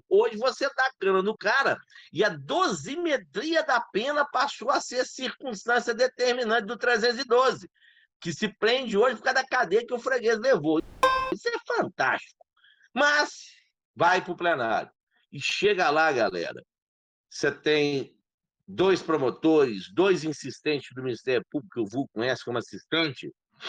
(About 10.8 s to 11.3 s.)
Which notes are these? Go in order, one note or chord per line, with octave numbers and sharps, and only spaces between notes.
C5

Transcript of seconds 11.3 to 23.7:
Isso é fantástico. Mas vai para o plenário. E chega lá, galera. Você tem dois promotores, dois insistentes do Ministério Público, que o VU conhece como assistente,